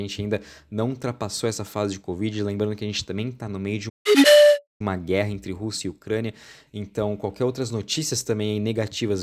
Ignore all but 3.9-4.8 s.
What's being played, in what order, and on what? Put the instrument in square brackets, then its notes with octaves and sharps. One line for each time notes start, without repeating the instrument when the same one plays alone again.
[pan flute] G#4
C#4
D5